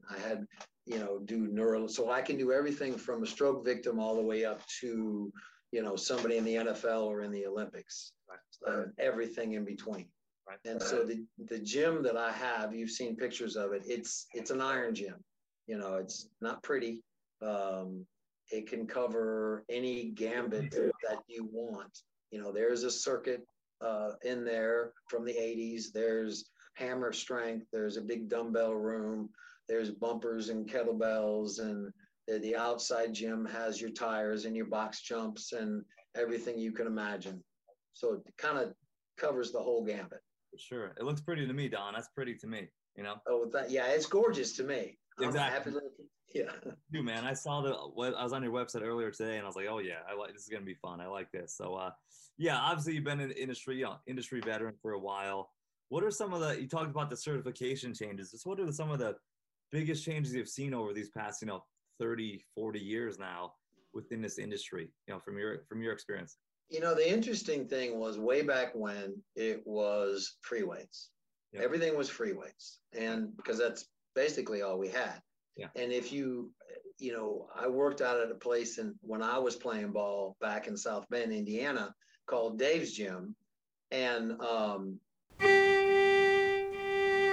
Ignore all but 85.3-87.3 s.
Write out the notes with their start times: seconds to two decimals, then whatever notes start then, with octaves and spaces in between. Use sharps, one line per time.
85.41 G4
85.87 G4
86.76 G4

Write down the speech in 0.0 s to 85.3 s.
I had, you know, do neural. So I can do everything from a stroke victim all the way up to, you know, somebody in the NFL or in the Olympics, uh, everything in between. Right. And so the the gym that I have, you've seen pictures of it. It's it's an iron gym. You know, it's not pretty. Um, it can cover any gambit that you want. You know, there's a circuit uh, in there from the 80s. There's hammer strength. There's a big dumbbell room. There's bumpers and kettlebells, and the, the outside gym has your tires and your box jumps and everything you can imagine. So it kind of covers the whole gambit. Sure. It looks pretty to me, Don. That's pretty to me. You know, Oh, that, yeah, it's gorgeous to me. Exactly. yeah. Dude, man, I saw the. what- I was on your website earlier today, and I was like, "Oh yeah, I like this is gonna be fun. I like this." So, uh, yeah, obviously you've been in the industry, you know, industry veteran for a while. What are some of the? You talked about the certification changes. Just what are some of the biggest changes you've seen over these past, you know, 30, 40 years now within this industry? You know, from your from your experience. You know, the interesting thing was way back when it was free weights. Yeah. Everything was free weights. And because that's basically all we had. Yeah. And if you, you know, I worked out at a place and when I was playing ball back in South Bend, Indiana, called Dave's Gym. And um,